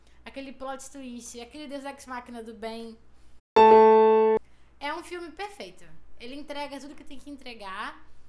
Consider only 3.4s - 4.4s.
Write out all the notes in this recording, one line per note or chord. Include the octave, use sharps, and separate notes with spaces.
A3 A5
A3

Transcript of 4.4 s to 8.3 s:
É um filme perfeito. Ele entrega tudo que tem que entregar.